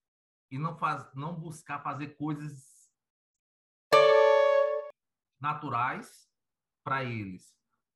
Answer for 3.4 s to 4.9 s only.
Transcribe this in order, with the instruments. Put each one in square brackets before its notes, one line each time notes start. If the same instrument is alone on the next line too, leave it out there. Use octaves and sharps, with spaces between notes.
[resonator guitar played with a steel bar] A4 D5 [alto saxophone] C#5